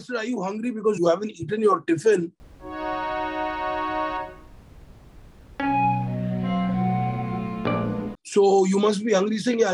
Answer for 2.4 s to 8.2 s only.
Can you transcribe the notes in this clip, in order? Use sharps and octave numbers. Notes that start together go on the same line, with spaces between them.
D#4 F#4 C#5
B2 F#3 C#4 G#5
D#5
C4 F5
A2 F4 F#5
A#1 G#3 B3 D4 B4 D5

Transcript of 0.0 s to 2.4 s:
I said, are you hungry because you haven't eaten your tiffin?